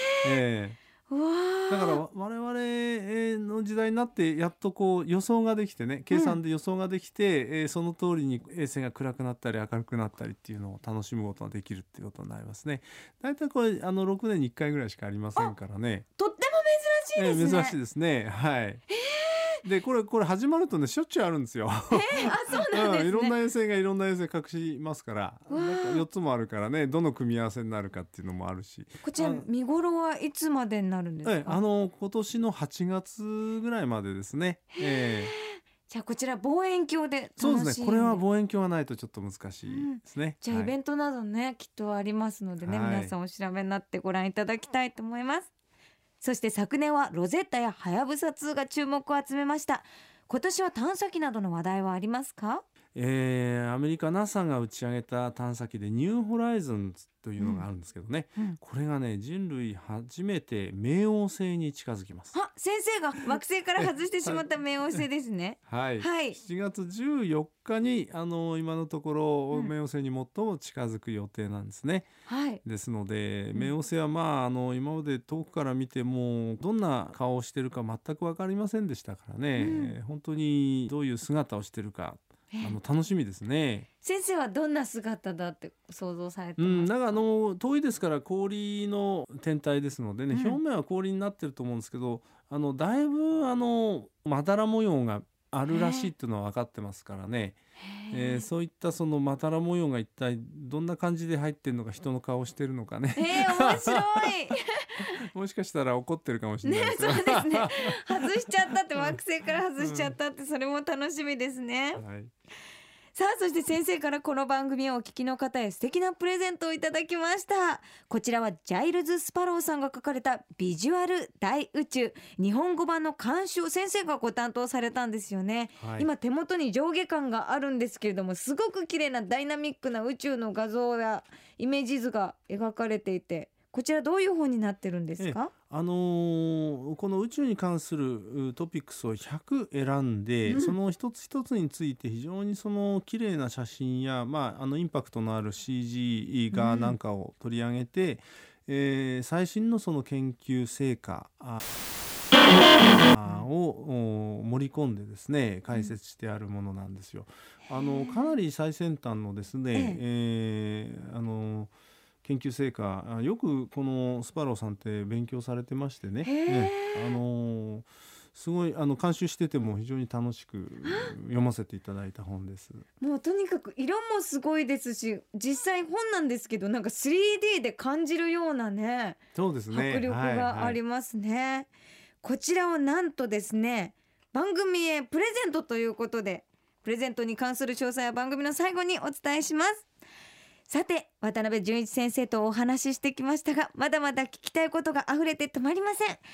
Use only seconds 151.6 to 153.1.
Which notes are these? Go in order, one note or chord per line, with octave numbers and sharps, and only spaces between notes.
C4 D4
F2 F#3
D#4 F4
G2 A#2
E2 B2